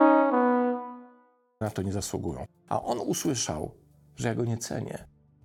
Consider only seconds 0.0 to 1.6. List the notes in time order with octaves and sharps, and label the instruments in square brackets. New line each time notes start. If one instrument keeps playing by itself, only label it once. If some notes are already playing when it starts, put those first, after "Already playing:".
Already playing: [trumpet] C#4 [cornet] D#4
[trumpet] B3